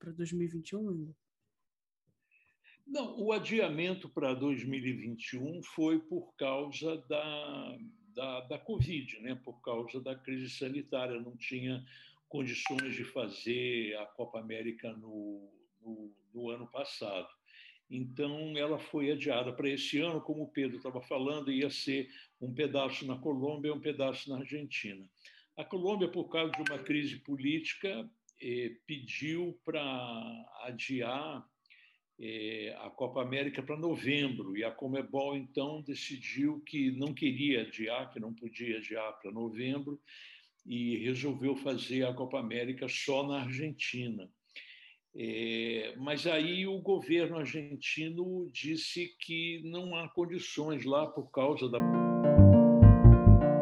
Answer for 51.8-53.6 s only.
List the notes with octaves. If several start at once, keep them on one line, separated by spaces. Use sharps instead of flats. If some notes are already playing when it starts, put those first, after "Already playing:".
Already playing: D3 F3 A#3
F4
D3
G2
A#3
G#1 G#2 F3
A#1 A#2
F4
G#1 G#2
D3